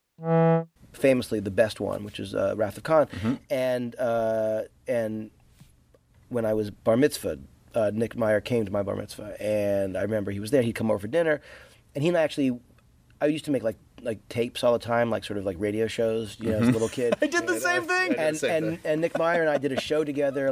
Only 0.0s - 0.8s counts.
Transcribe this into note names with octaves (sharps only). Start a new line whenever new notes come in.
E3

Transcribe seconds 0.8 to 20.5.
famously the best one, which is uh, Wrath of Khan, and uh, and when I was bar mitzvah, uh, Nick Meyer came to my bar mitzvah, and I remember he was there. He'd come over for dinner, and he and I actually, I used to make like like tapes all the time, like sort of like radio shows, you know, as a little kid. I did the same thing. and same and, and Nick Meyer and I did a show together.